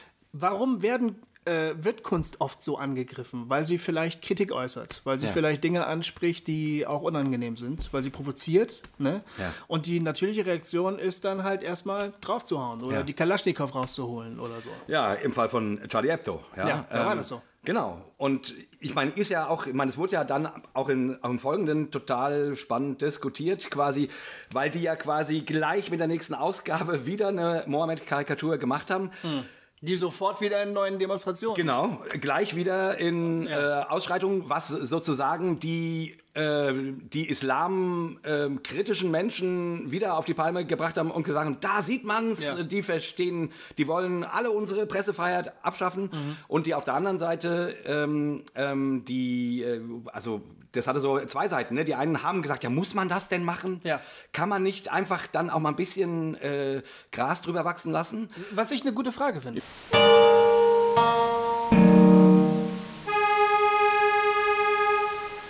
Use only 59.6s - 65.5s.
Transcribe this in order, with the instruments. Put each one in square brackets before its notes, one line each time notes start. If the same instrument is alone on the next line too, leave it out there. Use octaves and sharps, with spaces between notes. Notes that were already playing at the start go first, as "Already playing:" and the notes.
[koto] G#3 D5 [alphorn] A#4
[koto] A#3
[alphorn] D#3 [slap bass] F#3 A3
[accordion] G#4 G#5